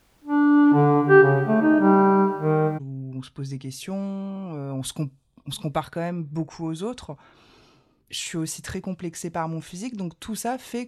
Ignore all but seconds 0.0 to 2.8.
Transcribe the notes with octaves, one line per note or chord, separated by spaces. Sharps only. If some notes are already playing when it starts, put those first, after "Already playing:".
D4
D3
G4
C#3
A3
D#4
G3
D#3